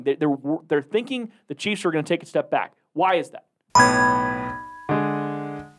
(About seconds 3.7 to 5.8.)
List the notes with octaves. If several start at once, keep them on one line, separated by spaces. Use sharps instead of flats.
B1 A2 B3 B5 G#6
D3 G#3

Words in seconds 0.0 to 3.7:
They, they're they're thinking the Chiefs are going to take a step back. Why is that?